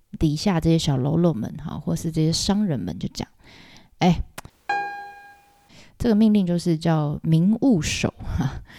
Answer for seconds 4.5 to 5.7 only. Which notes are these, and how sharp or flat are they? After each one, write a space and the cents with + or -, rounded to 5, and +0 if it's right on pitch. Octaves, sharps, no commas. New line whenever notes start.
G#5 -45